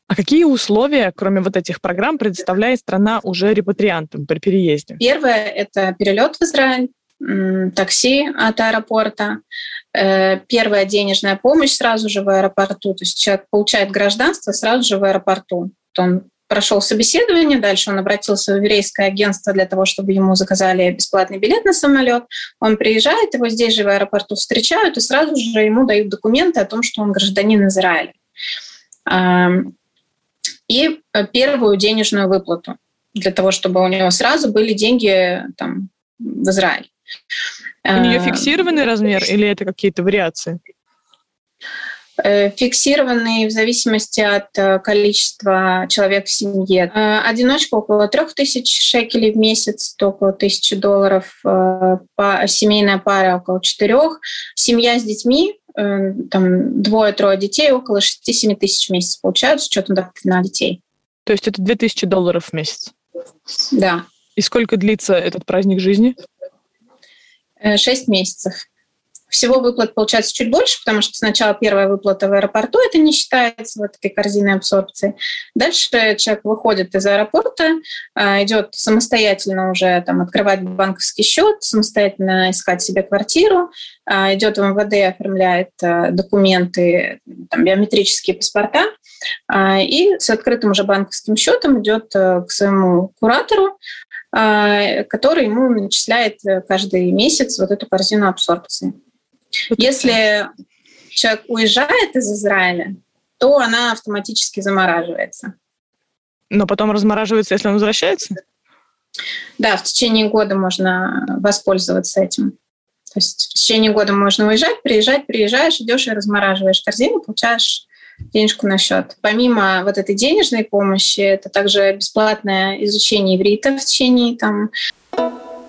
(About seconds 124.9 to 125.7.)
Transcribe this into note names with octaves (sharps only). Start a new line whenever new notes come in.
F#4
B3 E4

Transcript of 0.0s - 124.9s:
А какие условия, кроме вот этих программ, предоставляет страна уже репатриантам при переезде? Первое– это перелет в Израиль такси от аэропорта, э, первая денежная помощь сразу же в аэропорту, то есть человек получает гражданство сразу же в аэропорту. Он прошел собеседование, дальше он обратился в еврейское агентство для того, чтобы ему заказали бесплатный билет на самолет. Он приезжает, его здесь же в аэропорту встречают, и сразу же ему дают документы о том, что он гражданин Израиля. и первую денежную выплату для того, чтобы у него сразу были деньги там, в Израиль. У нее фиксированный размер или это какие-то вариации? Э, фиксированные в зависимости от э, количества человек в семье. Э, одиночка около 3000 шекелей в месяц, то около 1000 долларов. Семейная пара около 4. Семья с детьми, там двое-трое детей, около 6-7 тысяч в месяц получают с учетом на детей. То есть это 2000 долларов в месяц? Да. И сколько длится этот праздник жизни? Шесть месяцев. Всего выплат получается чуть больше, потому что сначала первая выплата в аэропорту, это не считается вот этой корзиной абсорбции. Дальше человек выходит из аэропорта, а, идет самостоятельно уже там, открывать банковский счет, самостоятельно искать себе квартиру, а, идет в МВД, оформляет документы, там, биометрические паспорта, и с открытым уже банковским счетом идет к своему куратору, который ему начисляет каждый месяц вот эту корзину абсорбции. Если человек уезжает из Израиля, то она автоматически замораживается. Но потом размораживается, если он возвращается? Да, в течение года можно воспользоваться этим. То есть в течение года можно уезжать, приезжать, приезжаешь, идешь и размораживаешь корзину, получаешь денежку на счет. Помимо вот этой денежной помощи, это также бесплатное изучение иврита в течение там,